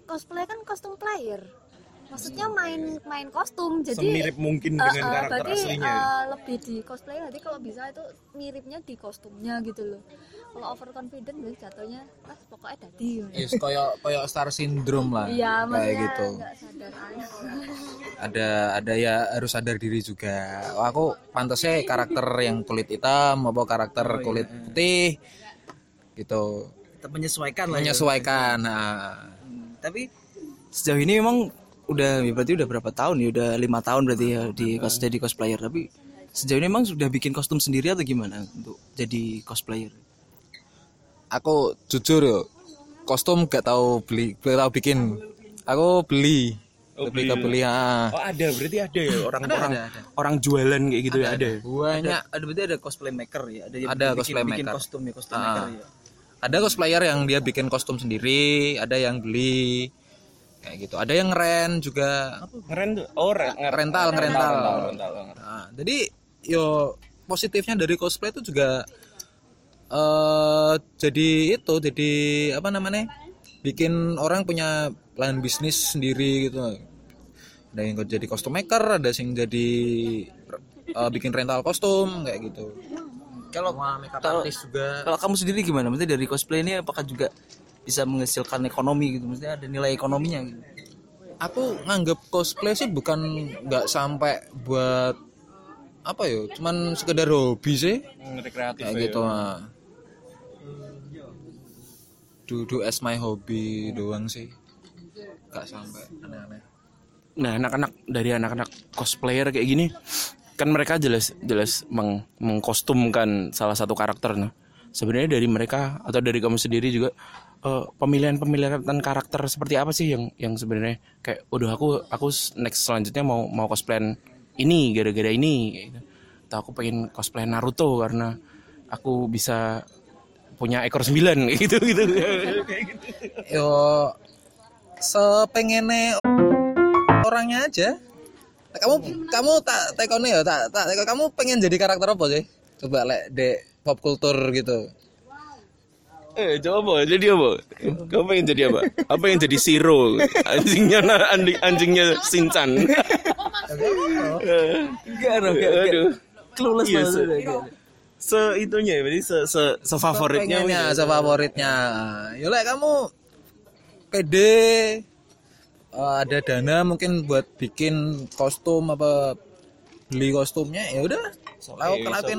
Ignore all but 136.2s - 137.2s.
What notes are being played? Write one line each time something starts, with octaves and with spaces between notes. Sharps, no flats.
B3
F3
C4
F4
C#6
A1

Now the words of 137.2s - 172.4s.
orangnya aja. Kamu kamu tak tekone ya tak tak kamu pengen jadi karakter apa sih? Coba lek de pop culture gitu Eh, coba jadi apa? Kamu pengen jadi apa? Apa yang jadi Siro? Anjingnya andi- anjingnya Sinchan. enggak no Aduh. clueless Iya, se-. Se itunya ya, berarti se se, se favoritnya. pengennya favoritnya yo lek kamu pede eh, ada dana mungkin buat bikin kostum apa beli kostumnya ya udah lakukan lakuin